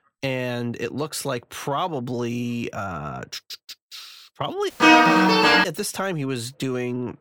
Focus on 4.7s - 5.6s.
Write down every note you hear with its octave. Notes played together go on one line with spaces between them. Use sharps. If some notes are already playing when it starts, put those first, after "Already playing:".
A#3 B3 D#4
F#3
A4
F#2 A#3 D4